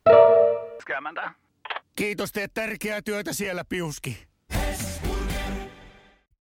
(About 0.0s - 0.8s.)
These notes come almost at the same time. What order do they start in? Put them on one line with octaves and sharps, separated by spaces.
E5 A#4 D5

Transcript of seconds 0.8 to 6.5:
6.50. Kiitos, teet tärkeää työtä siellä, Piuski.